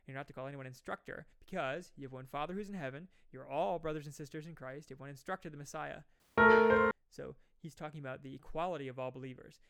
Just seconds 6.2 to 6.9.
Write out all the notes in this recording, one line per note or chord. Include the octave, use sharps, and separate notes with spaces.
A3 A#4
C5